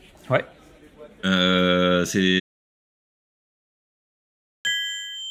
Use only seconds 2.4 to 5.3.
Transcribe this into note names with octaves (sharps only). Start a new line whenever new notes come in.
G#6 B6 G7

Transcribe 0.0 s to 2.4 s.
Ouais. Euh, c'est